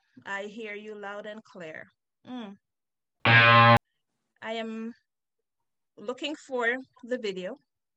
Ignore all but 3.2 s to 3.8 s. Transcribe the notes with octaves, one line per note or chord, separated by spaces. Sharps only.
A#2